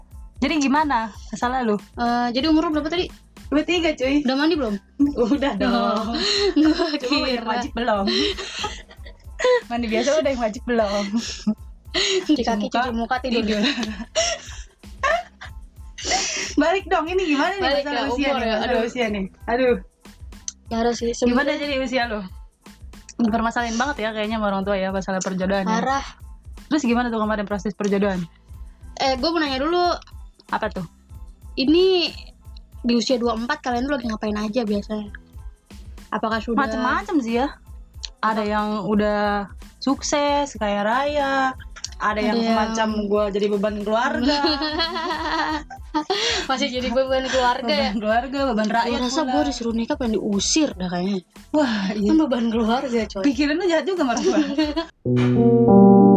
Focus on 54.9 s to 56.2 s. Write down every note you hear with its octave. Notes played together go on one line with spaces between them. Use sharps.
B2
A#3
G3
D4